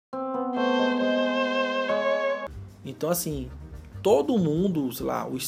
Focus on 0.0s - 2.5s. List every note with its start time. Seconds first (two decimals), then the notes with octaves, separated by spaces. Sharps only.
0.13 C4
0.34 B3
0.56 A3 C5
0.79 G#3
1.01 G#3 C5
1.89 G#3 C#5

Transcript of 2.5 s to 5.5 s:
Então, assim, todo mundo, sei lá, os